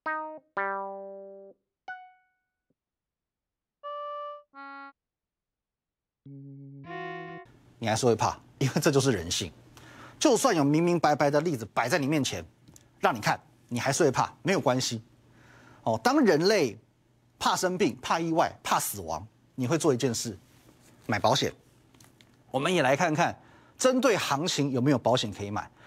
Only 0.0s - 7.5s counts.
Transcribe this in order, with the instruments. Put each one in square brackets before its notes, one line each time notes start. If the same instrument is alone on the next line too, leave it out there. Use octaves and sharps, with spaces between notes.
[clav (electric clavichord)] D#4
G3
F#5
[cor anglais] D5
C#4
[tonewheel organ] C#3
[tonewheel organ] E3 [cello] F4 F#4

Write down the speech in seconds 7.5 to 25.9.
你还是会怕，因为这就是人性。就算有明明白白的例子摆在你面前，让你看，你还是会怕，没有关系。哦，当人类怕生病、怕意外、怕死亡，你会做一件事，买保险。我们也来看看，针对行情有没有保险可以买？